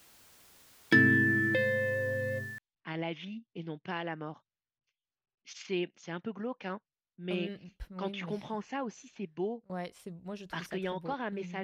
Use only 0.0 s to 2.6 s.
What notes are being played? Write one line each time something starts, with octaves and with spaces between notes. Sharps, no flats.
G#2 C3 A3 E4 A6
C5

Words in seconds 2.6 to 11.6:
à la vie et non pas à la mort. C'est c'est un peu glauque, hein, mais Mmh, quand oui, tu mais comprends ça aussi, c'est beau ouais, c'est moi je trouve parce qu'il y a beau. encore un Mmh mh.